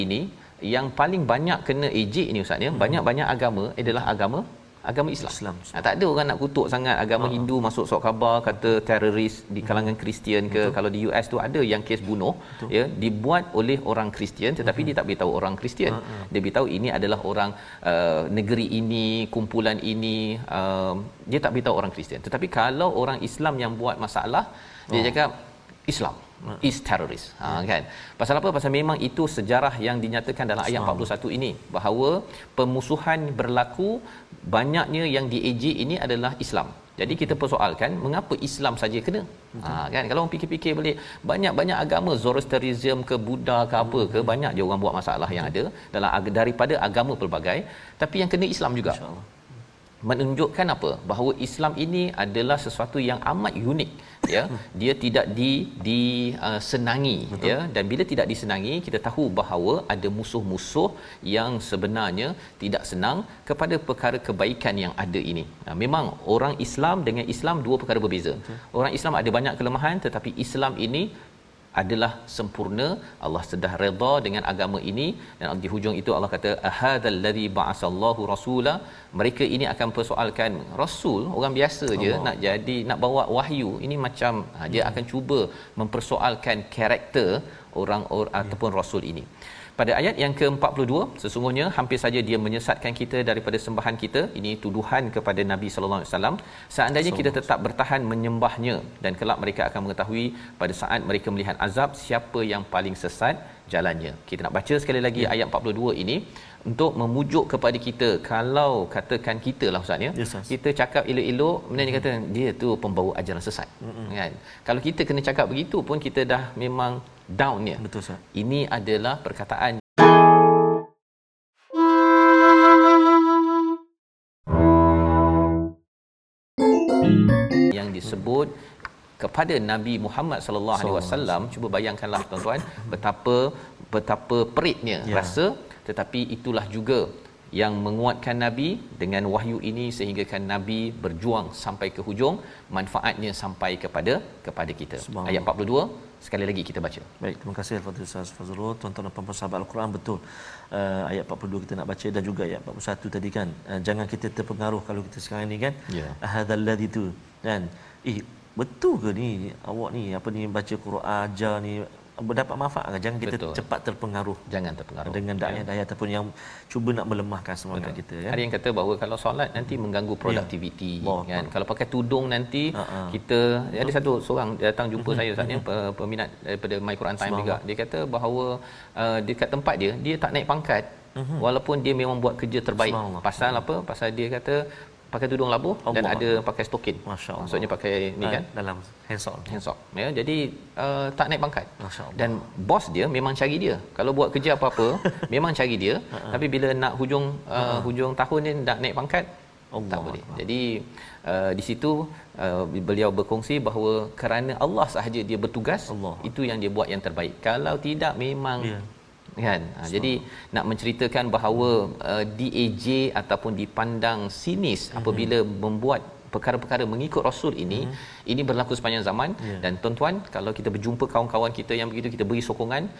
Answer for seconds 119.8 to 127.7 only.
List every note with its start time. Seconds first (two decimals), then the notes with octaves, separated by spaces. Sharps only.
119.98 E3 B3 G#4 A4 D#5 G#5
121.73 E4 C5
124.47 E2 E3
126.58 C4 C#4 A4 C5 G#5 A5
126.72 E4 F4
126.88 C4 F#4 A#4 C5 E5 F5
127.02 A2 D#3 F3 G#3
127.28 B1 A#2 C#4 C#5 G#6 A6
127.50 D3 C4 F4 A#6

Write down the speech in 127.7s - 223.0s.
yang disebut mm-hmm. kepada Nabi Muhammad sallallahu alaihi wasallam cuba bayangkanlah tuan-tuan betapa betapa peritnya yeah. rasa tetapi itulah juga yang menguatkan nabi dengan wahyu ini sehingga kan nabi berjuang sampai ke hujung manfaatnya sampai kepada kepada kita. Ayat 42 sekali lagi kita baca. Baik terima kasih al-fadhil ustaz fazrul. Tuan-tuan dan puan sahabat al-Quran betul. Uh, ayat 42 kita nak baca dan juga ayat 41 tadi kan. Uh, jangan kita terpengaruh kalau kita sekarang ni kan. Yeah. hadzal ladzi tu kan. Eh betul ke ni? Awak ni apa ni baca Quran ajar ni berdapat manfaat jangan kita Betul. cepat terpengaruh jangan terpengaruh dengan daya-daya ya. ataupun yang cuba nak melemahkan semangat Betul. kita ya ada yang kata bahawa kalau solat nanti mengganggu produktiviti ya. kan kalau pakai tudung nanti uh-huh. kita ya, ada satu seorang datang jumpa uh-huh. saya saat ni uh-huh. peminat daripada My Quran Time juga dia kata bahawa uh, dekat tempat dia dia tak naik pangkat uh-huh. walaupun dia memang buat kerja terbaik pasal apa pasal dia kata pakai tudung labuh Allah. dan ada pakai stokin. Masya-Allah. Maksudnya pakai ni kan dalam handsok. Handsok. Ya, jadi uh, tak naik pangkat. Dan bos dia memang cari dia. Kalau buat kerja apa-apa memang cari dia, tapi bila nak hujung uh, hujung tahun ni nak naik pangkat Allah tak boleh. Jadi uh, di situ uh, beliau berkongsi bahawa kerana Allah sahaja dia bertugas, Allah. itu yang dia buat yang terbaik. Kalau tidak memang yeah kan ha, jadi nak menceritakan bahawa uh, DAJ ataupun dipandang sinis mm-hmm. apabila membuat perkara-perkara mengikut rasul ini mm-hmm. ini berlaku sepanjang zaman yeah. dan tuan-tuan kalau kita berjumpa kawan-kawan kita yang begitu kita beri sokongan